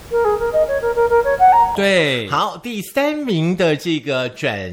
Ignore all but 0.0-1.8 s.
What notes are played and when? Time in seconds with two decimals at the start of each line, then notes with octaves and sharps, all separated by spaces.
0.11 A#4
0.24 G#4
0.39 A#4
0.53 D#5
0.68 C#5
0.81 A#4
0.96 A#4
1.10 A#4
1.24 C#5
1.39 F#5
1.52 A#5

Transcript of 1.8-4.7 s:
对好，第三名的这个转